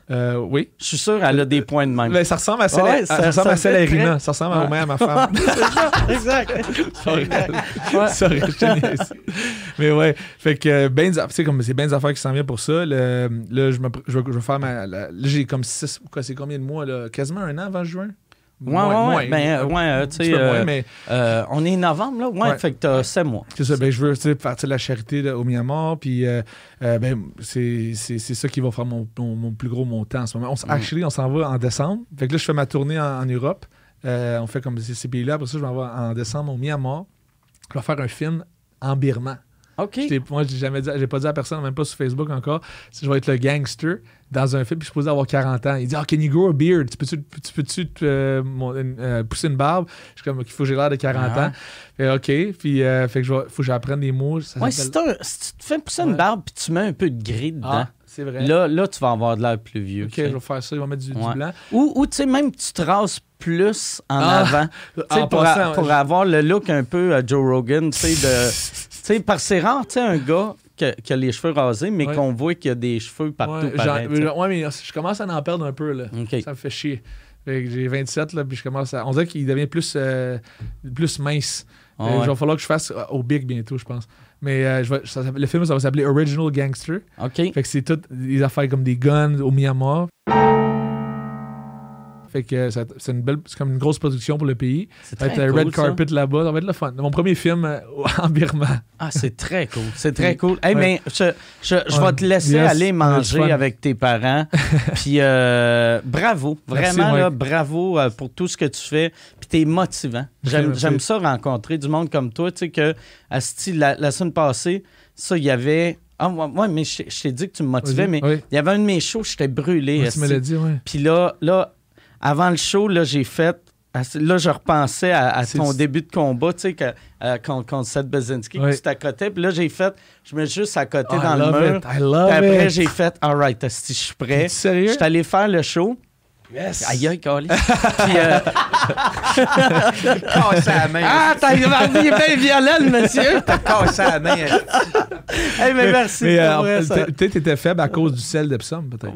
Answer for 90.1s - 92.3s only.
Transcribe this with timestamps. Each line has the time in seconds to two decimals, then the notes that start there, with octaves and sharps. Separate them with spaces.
90.27 C#2 A3 A4 G5 A#5